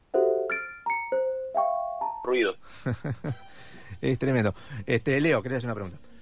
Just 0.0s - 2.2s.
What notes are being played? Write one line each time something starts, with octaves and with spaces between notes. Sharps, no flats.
F#4 G4 A4 C5 E5 F#5
F6 A6 D7
A#5 C#7
C5
E5 F5 G5 C#6
A5 A#5